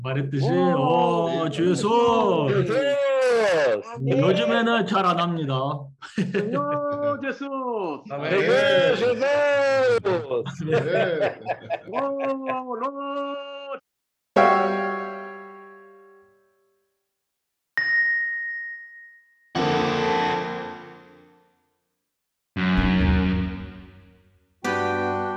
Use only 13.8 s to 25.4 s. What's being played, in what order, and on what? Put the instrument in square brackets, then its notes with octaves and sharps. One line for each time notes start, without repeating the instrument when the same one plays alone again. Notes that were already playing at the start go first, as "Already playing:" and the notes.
[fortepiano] G3 F#4 C#5 E5 F5 G5
[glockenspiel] A#6
[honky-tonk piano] F2 D3 A#3 [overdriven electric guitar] F#4 A4
[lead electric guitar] F#2
[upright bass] C#4 D#4
D#2
[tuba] G2 [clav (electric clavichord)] B3 B4 [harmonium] D4 F#4 G5 [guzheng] G4